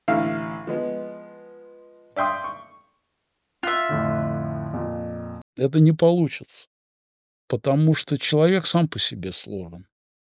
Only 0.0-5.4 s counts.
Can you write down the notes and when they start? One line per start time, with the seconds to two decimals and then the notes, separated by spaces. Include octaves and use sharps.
0.08 A1 D3 E4 F5
0.67 F3 G#3 B3
2.16 D5 E5 G5 C6 D#6
2.44 C#6
3.63 F4 E5 F#6
3.89 F2 A2 D3
4.73 F2 A#2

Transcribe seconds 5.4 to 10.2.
Это не получится. Потому что человек сам по себе сложен.